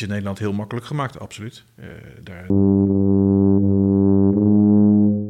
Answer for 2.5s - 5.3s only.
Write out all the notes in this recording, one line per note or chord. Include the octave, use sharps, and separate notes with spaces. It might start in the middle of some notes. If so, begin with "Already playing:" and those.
Already playing: G2
G2
G2
G#2